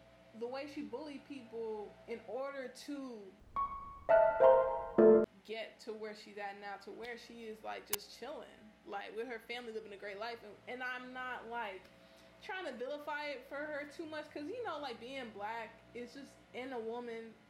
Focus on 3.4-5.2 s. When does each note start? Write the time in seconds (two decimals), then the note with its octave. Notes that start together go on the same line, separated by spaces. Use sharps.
3.56 C#6
4.09 D#5 E5 A5 F6 F#6
4.40 A#4 C5 E5 G#5 A#5 C6
4.98 A3 F4 A4 A#4 D5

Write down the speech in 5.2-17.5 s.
get to where she's at now, to where she is like just chilling, like with her family living a great life. And, and I'm not like trying to vilify it for her too much because you know, like being black is just in a woman.